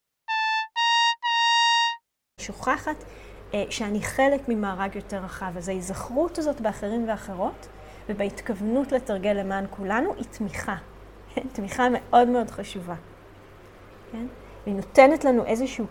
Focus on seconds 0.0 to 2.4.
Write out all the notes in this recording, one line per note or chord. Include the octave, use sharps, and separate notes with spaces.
A5
A#5
A#5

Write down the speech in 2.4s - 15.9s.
שוכחת שאני חלק ממארג יותר רחב. אז ההיזכרות הזאת באחרים ואחרות, ובהתכוונות לתרגל למען כולנו, היא תמיכה. כן? תמיכה מאוד מאוד חשובה. כן? והיא נותנת לנו איזשהו